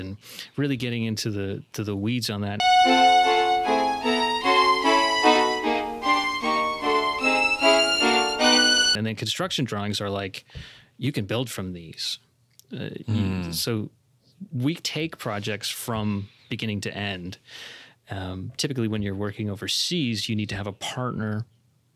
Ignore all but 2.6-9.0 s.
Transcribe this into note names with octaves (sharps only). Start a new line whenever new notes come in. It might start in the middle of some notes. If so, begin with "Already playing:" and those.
Already playing: F#5
C4 F4 A4
C#4 F4 A4
A3 C4 E4 G#4 G#5
B3 E4 A4 A#5
C#4 F#4 A4 C6
C#4 E4 A4 B5
B3 D#4 F#4 A4
A#3 D#4 G#4
D4 G4 C6
A#3 D#4 G4 C#6
A3 D4 F#4 A4 C6
C4 D#4 G#4 E6
C#4 E4 G#4 F6
A#3 D4 F#4 A4
B3 D#4 G4 F#6